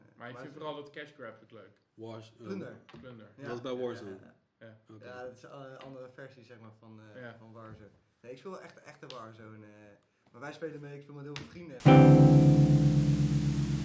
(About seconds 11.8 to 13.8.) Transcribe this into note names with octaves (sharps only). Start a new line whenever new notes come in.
C#2 D3 E3 C4 G4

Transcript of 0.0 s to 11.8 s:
eh. Maar ik vind vooral dat cash grab ik leuk. Wars... eh, Plunder. Plunder. Ja. Dat is bij Warzone. Ja, ja, ja. oké. Ja, dat is een andere versie zeg maar van, eh, Ja. van Warzone. Nee, ik speel wel echt de echte Warzone. eh. maar wij spelen mee, ik speel met heel veel vrienden.